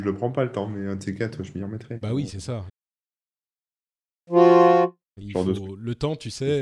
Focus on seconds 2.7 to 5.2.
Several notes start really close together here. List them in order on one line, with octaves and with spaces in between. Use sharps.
F3 F4 F#4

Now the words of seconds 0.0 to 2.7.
je le prends pas le temps. Mais un de ces quatre, je m'y remettrai. Bah oui, c'est ça.